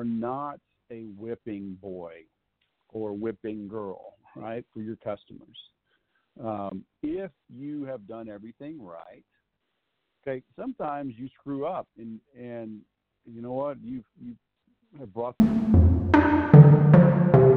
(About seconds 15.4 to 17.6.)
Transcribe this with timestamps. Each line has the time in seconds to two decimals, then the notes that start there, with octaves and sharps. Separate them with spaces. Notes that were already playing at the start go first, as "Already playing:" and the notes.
Already playing: A3
15.74 F2
16.14 D4
16.54 D3
16.94 F3
17.34 C3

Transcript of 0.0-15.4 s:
not a whipping boy or whipping girl, right, for your customers. Um, if you have done everything right, okay, sometimes you screw up, and and you know what, you you have brought